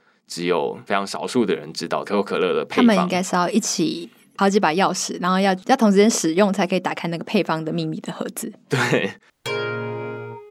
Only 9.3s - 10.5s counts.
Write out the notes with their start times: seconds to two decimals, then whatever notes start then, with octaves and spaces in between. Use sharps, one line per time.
9.46 A#2 C#3 G#4 A#4 C5 D#5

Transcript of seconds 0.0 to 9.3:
只有非常少数的人知道可口可乐的配方。他们应该是要一起好几把钥匙，然后要要同时间使用，才可以打开那个配方的秘密的盒子。对，